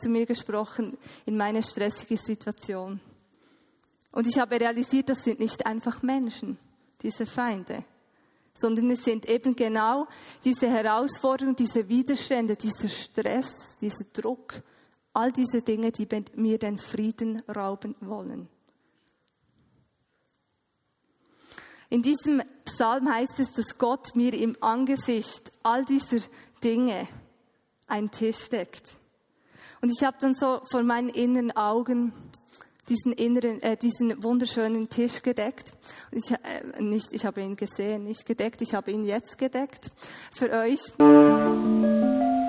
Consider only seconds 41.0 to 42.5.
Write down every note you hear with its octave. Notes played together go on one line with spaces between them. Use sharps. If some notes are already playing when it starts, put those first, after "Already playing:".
Already playing: D3 D4
D5
A3
F4
A3
D5
C4
F5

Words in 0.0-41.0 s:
zu mir gesprochen in meiner stressigen Situation. Und ich habe realisiert, das sind nicht einfach Menschen, diese Feinde, sondern es sind eben genau diese Herausforderungen, diese Widerstände, dieser Stress, dieser Druck, all diese Dinge, die mir den Frieden rauben wollen. In diesem Psalm heißt es, dass Gott mir im Angesicht all dieser Dinge einen Tisch deckt. Und ich habe dann so vor meinen inneren Augen diesen inneren, äh, diesen wunderschönen Tisch gedeckt. Ich, äh, nicht, ich habe ihn gesehen, nicht gedeckt, ich habe ihn jetzt gedeckt. Für euch